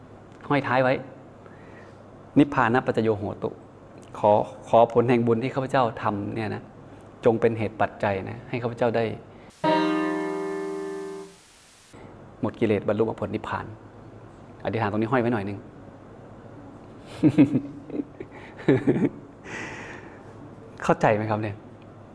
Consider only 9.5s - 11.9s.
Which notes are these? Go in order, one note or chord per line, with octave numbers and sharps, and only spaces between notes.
F3 G3 D#4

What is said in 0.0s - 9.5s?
ห้อยท้ายไว้นิพพานะปัจจโยโหตุขอขอผลแห่งบุญที่ข้าพเจ้าทำเนี่ยนะจงเป็นเหตุปัจจัยนะให้ข้าพเจ้าได้